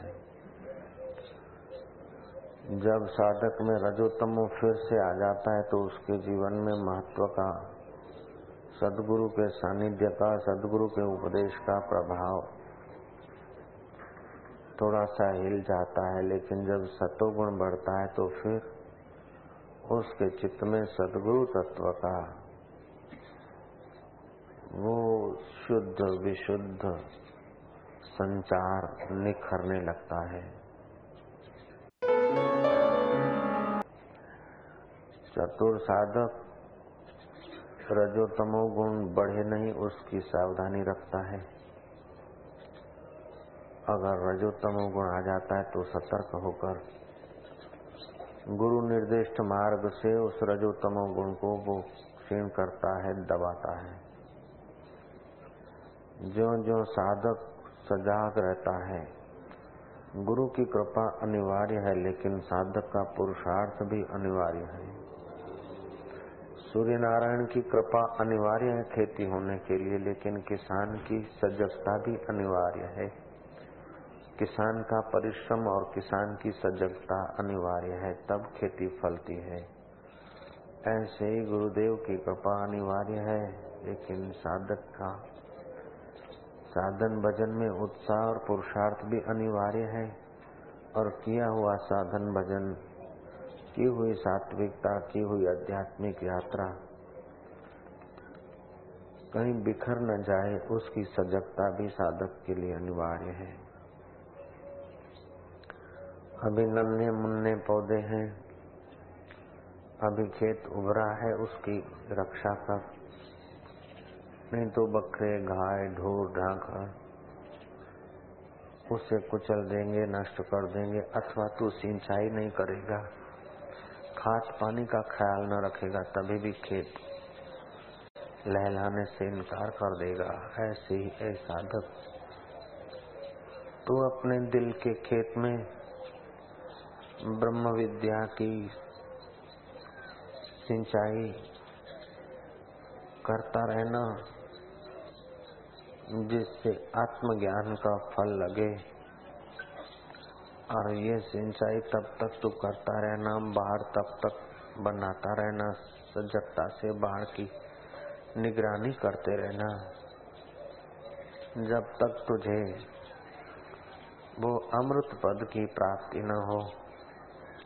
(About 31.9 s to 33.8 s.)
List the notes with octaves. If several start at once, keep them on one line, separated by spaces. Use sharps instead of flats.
B4
B3 A4
C#3
C#5
C#3
D5
D2
B3
C#3
G#3
G#3